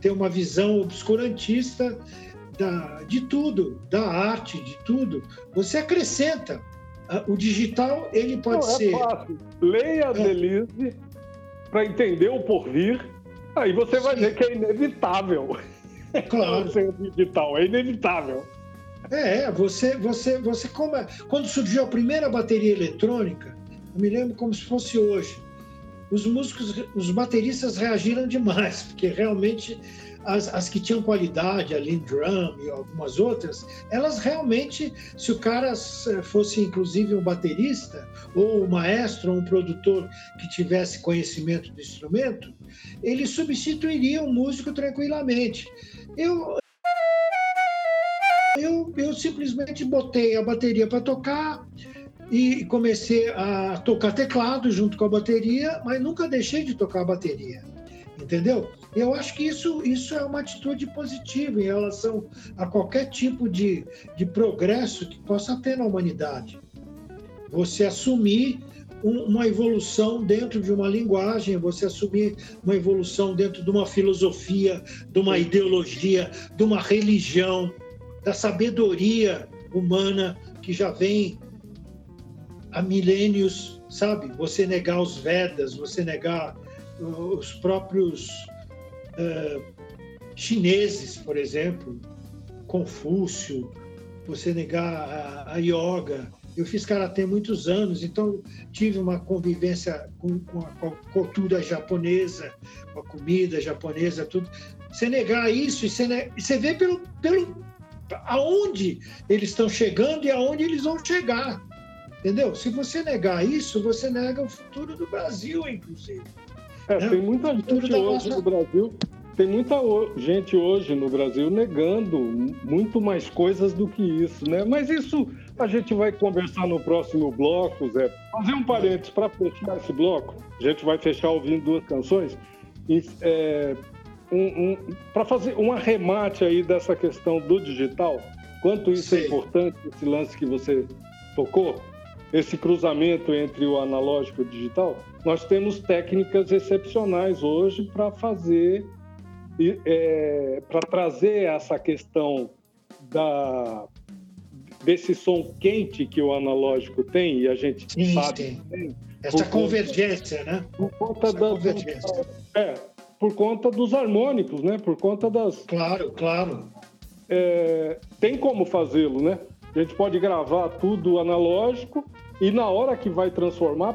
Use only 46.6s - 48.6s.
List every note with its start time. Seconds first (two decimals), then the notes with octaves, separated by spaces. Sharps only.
46.85 F5
46.95 F5
46.99 E5
47.31 G5
47.35 F#5
47.55 F#5
47.67 F5
47.85 E5
48.03 F5
48.21 G5
48.30 F5
48.38 F#5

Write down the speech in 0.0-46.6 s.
ter uma visão obscurantista da, de tudo, da arte, de tudo. Você acrescenta. Ah, o digital, ele pode Não, é ser. Fácil. Leia a é. Delise para entender o porvir, aí você vai ver que é inevitável. Claro. Ser digital, é inevitável. É, você, você, você como, quando surgiu a primeira bateria eletrônica, eu me lembro como se fosse hoje. Os músicos, os bateristas reagiram demais, porque realmente as, as que tinham qualidade, a Lindrum e algumas outras, elas realmente, se o cara fosse inclusive um baterista, ou um maestro, ou um produtor que tivesse conhecimento do instrumento, ele substituiria um músico tranquilamente. Eu,